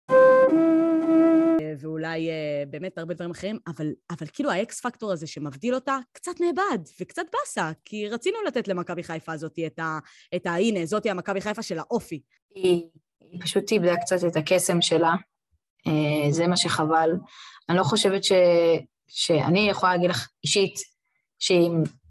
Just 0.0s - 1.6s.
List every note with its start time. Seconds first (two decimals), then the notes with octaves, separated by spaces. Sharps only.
0.11 C5
0.51 E4
1.07 E4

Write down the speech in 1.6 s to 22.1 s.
ואולי באמת הרבה דברים אחרים, אבל, אבל כאילו האקס פקטור הזה שמבדיל אותה, קצת נאבד וקצת באסה, כי רצינו לתת למכבי חיפה הזאת את ה... את ה הנה, זאתי המכבי חיפה של האופי. היא, היא פשוט איבדה קצת את הקסם שלה, זה מה שחבל. אני לא חושבת ש... שאני יכולה להגיד לך אישית, שאם